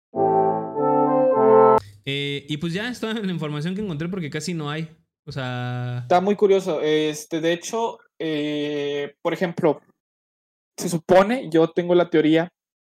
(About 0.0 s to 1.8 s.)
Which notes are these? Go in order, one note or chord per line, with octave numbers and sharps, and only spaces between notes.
A2 E3 A3 C4 G4
D3 C4 A4
C5
C3 A3 C4 A4